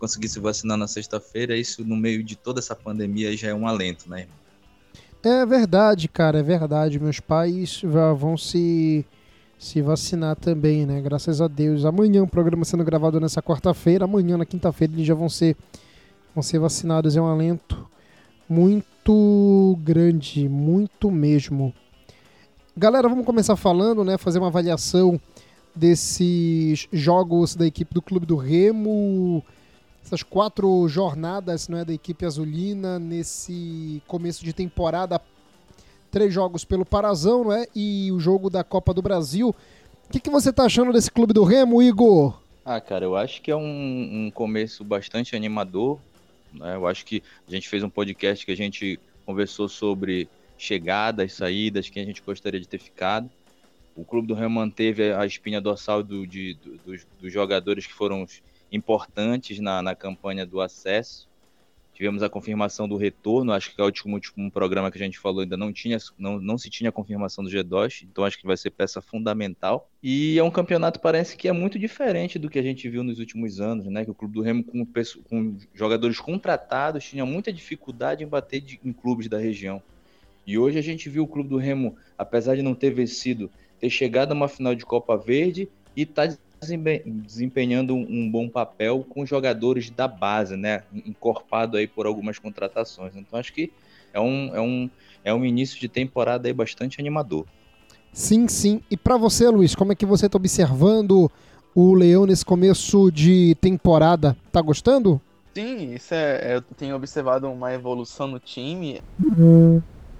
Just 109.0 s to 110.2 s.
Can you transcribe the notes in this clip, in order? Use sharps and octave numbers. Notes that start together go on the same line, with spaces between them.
F#3
D#4
A3
E3